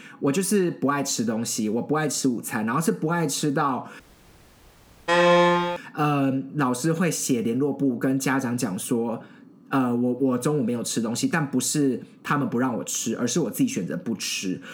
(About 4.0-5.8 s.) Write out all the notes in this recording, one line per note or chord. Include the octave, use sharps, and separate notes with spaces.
F3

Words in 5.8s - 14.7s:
呃，老师会写联络簿跟家长讲说。呃，我我中午没有吃东西，但不是他们不让我吃，而是我自己选择不吃。